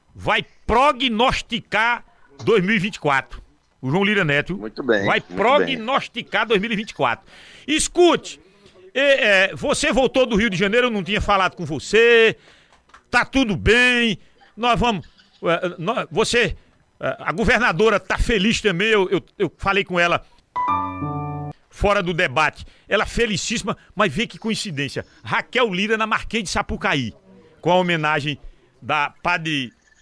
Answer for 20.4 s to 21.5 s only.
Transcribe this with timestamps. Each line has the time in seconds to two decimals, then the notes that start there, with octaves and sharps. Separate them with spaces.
20.56 B5
20.68 F#2 A5 D6
21.01 D3